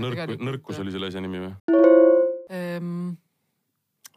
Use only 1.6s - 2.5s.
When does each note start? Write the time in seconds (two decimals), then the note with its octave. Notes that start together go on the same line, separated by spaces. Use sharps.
1.68 E4
1.73 C#5
1.79 F4
1.84 C5